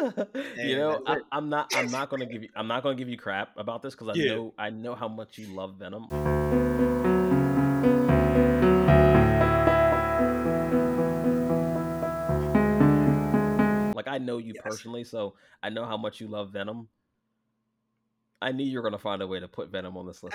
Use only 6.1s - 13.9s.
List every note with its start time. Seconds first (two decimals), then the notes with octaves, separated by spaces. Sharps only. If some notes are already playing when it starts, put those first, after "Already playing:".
Already playing: D2
6.25 D2
6.51 B3
6.79 B3
7.04 F#3
7.31 C#3
7.57 C#3
7.83 B3
8.09 D2
8.35 B3
8.62 F#3
8.88 D2
9.14 A2
9.41 E4
9.67 E4
9.92 E4
10.19 B3
10.45 E3
10.72 B3
10.98 E3
11.24 B3
11.49 E3
11.76 E4
12.02 E4
12.29 D2
12.55 G#3
12.80 D3
13.07 D3
13.34 G#3
13.59 G#3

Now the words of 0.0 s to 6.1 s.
you know, I, am not. I'm not going to give you. I'm not going to give you crap about this because I yeah. know. I know how much you love Venom.